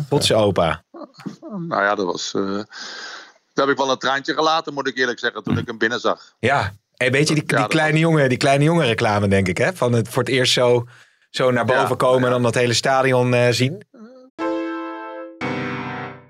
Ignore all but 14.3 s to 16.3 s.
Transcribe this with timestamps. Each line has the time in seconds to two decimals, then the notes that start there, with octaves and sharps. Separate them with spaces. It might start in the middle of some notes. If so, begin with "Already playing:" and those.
14.39 E4 A4 C5
15.41 C#2 G2 C3 D#3 B3 C#7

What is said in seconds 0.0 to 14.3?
Trotse opa. Nou ja, dat was... daar heb ik wel een traantje gelaten, moet ik eerlijk zeggen, toen ik hem binnen zag. Ja, Hey, weet je, die, die, kleine jongen, die kleine jongen reclame denk ik, hè? Van het voor het eerst zo, zo naar boven ja, komen en dan dat hele stadion uh, zien.